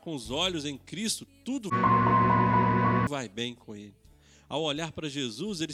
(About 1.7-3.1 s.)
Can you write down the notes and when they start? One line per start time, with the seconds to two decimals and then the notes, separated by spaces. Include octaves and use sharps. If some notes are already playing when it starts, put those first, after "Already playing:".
Already playing: A#2 F#3 B3 C#6
1.84 C6
2.07 C6
2.30 B5
2.53 B5
2.85 C#6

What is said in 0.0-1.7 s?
com os olhos em Cristo, tudo